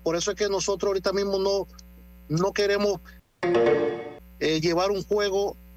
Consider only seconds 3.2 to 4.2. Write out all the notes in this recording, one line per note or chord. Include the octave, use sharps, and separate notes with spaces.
F3
A#2
D3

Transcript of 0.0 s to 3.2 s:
Por eso es que nosotros ahorita mismo no, no queremos